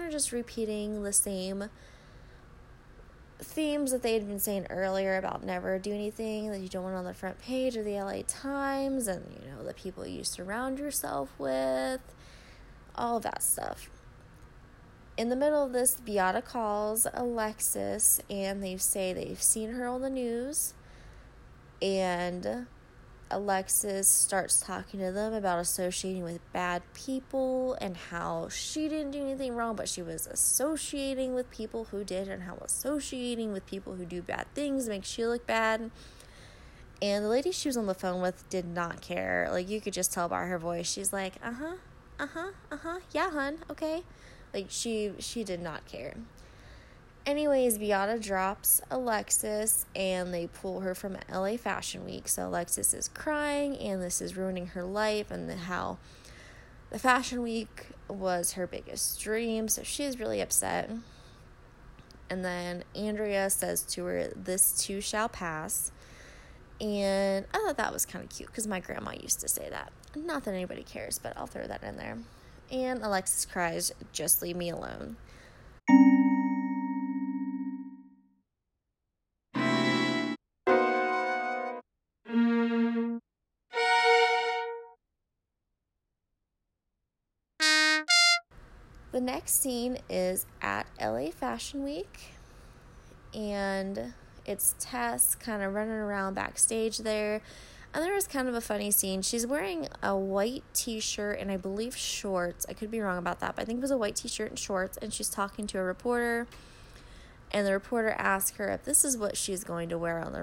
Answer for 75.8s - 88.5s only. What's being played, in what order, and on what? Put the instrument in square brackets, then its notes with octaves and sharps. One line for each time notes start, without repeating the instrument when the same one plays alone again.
[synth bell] G3 C4 C#4 A#5 A#6 C#7
[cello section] C3 A3 F#4 [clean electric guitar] A#3 D4 C6 [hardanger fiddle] E4 E5
[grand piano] A#3 B3 D#4 [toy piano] F#4 [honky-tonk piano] C5 [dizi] F#5
[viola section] A#3
[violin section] A#4 F#5
[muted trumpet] D#4
F5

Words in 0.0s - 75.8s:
of just repeating the same themes that they had been saying earlier about never do anything that you don't want on the front page of the LA Times and you know the people you surround yourself with, all of that stuff. In the middle of this, Beata calls Alexis and they say they've seen her on the news and Alexis starts talking to them about associating with bad people and how she didn't do anything wrong, but she was associating with people who did, and how associating with people who do bad things makes you look bad. And the lady she was on the phone with did not care. Like, you could just tell by her voice. She's like, uh huh, uh huh, uh huh, yeah, hun, okay. Like, she, she did not care. Anyways, Beata drops Alexis and they pull her from LA Fashion Week. So Alexis is crying and this is ruining her life and the, how the Fashion Week was her biggest dream. So she's really upset. And then Andrea says to her, This too shall pass. And I thought that was kind of cute because my grandma used to say that. Not that anybody cares, but I'll throw that in there. And Alexis cries, Just leave me alone.